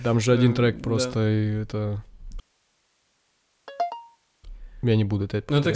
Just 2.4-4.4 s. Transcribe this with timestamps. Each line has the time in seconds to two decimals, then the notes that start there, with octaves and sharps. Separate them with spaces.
3.68 C#5
3.80 F5
3.92 A#5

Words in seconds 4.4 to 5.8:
Я не буду это Ну это, повторять.